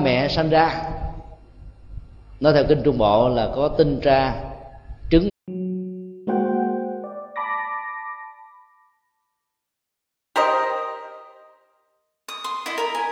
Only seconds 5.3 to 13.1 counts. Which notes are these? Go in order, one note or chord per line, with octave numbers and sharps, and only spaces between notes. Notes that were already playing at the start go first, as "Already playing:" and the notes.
F#3
G#3 A#3 F#4 C5 F#5 G5
D5
A5 B5 D6 A#6
G4 A#4 C5 D#5
D#6
C6
E4 D#5
A#4 B5
G#5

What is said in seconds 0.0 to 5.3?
mẹ sanh ra, nói theo kinh trung bộ là có tinh tra trứng